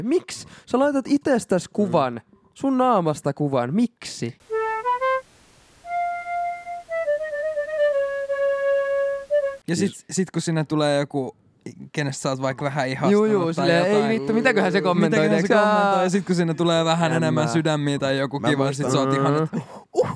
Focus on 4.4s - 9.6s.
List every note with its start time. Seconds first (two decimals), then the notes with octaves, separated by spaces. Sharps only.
4.49 A4
4.83 B4
5.00 C5
5.85 F5
6.90 E5
7.06 D5
7.18 D#5
7.31 D5
7.42 D#5
7.54 D5
7.67 D#5
7.78 D5
7.93 C#5
8.27 C#5
9.30 D5
9.41 C#5